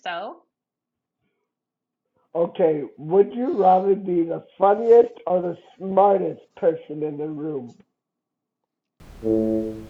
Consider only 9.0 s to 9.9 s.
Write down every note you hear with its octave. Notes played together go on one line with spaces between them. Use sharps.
A2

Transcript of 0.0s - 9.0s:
so. Okay, would you rather be the funniest or the smartest person in the room?